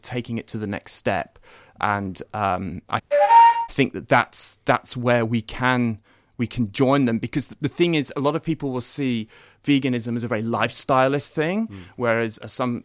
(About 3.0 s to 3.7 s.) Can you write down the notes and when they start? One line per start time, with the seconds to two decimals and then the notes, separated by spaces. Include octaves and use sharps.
3.11 D5
3.20 G#5
3.29 A#5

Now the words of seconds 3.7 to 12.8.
think that that's that's where we can we can join them because the thing is a lot of people will see veganism as a very lifestylist thing mm. whereas uh, some